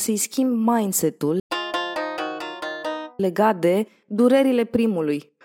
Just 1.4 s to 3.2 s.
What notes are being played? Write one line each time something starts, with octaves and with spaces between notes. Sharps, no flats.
G#3 F4
F3 F4
F3 D#4
D#3 F#4
F#3 F4
D#3 F4
B3 D#4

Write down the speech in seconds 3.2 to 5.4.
legat de durerile primului